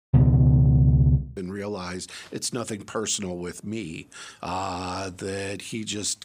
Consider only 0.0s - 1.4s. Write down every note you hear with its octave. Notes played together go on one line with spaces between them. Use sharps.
C#2 B2 D#3 G3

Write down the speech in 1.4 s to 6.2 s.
and realize it's nothing personal with me, uh, that he just